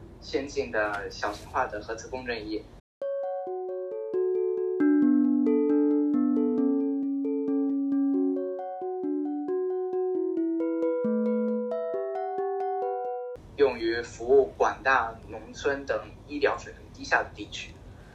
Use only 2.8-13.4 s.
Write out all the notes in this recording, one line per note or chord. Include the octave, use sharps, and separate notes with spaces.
C#5
F#5
F#4
C#5
A4
F#4
A4
F#4
D4
B3
D4
A4
D4
D4
B3
A4
C#4
C#4
C#4
A4
C#4
C#4
C#4
F#4
C#5
F#5
F#4
D4
F#5
F#4
F#5
F#4
E4
E4
B4
B4
A3
B4
B4
E5
G4
F#5
G4
F#5
B4
B4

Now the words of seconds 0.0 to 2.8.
先进的小型化的核磁共振仪，